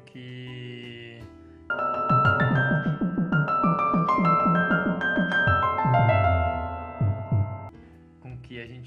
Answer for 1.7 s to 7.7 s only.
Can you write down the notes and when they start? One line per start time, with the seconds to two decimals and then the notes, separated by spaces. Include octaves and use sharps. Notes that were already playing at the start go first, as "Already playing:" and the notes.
Already playing: F6
1.79 E6
1.94 E6
2.09 B2 E6
2.25 G2 F6
2.40 B2 A6
2.51 D3
2.55 C3 G6
2.71 D3
2.86 D3
3.01 F3
3.18 E3
3.32 D3 F6
3.48 E6
3.63 E3 D6
3.79 D6
3.94 E3 D6
4.09 C6
4.18 F3
4.25 E3 E6
4.40 E6
4.45 E3
4.55 F3 G6
4.70 E3 F6
4.86 F3
5.01 G6
5.16 F3 G6
5.32 G6
5.47 F2 E6
5.63 C6
5.78 A5
5.85 B2
5.94 F5
5.99 A2
6.09 G2 E5
6.24 F2 F5
6.39 E2
7.01 G2
7.32 G2